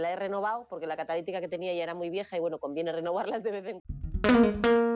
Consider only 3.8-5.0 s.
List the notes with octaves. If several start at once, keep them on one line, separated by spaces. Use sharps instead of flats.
C#3
D#3
F#3
G#3
B3
A#3
G#3
G#3
A#3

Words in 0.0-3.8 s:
la he renovado, porque la catalítica que tenía ya era muy vieja y bueno, conviene renovarlas de vez en